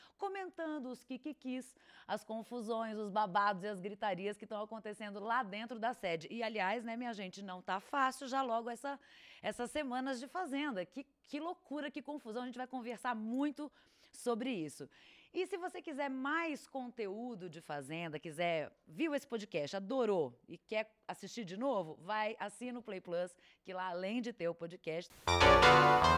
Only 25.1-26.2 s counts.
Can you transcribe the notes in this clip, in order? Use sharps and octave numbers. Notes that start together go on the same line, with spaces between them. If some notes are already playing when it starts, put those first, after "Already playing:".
F2 D6 A#6
A#1 F#2 C#4 D4 D5
D3 B3 F4 F#4 B4 F5
E2 C5